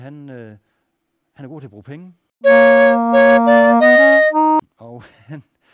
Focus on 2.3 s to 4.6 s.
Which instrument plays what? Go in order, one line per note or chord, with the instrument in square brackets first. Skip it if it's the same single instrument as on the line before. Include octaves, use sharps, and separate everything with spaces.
[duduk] A#3 [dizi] C#5
[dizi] C#5
D5
[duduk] B3 [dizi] D#5
[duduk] C#4
D#4